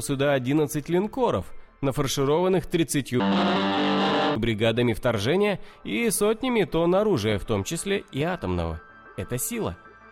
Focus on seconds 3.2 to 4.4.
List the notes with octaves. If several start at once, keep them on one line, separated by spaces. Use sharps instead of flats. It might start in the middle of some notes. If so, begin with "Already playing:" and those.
Already playing: G2
F3 F#3
G2 G3
D3
D#3 G3
G3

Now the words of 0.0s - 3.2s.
сюда 11 линкоров, нафаршированных 30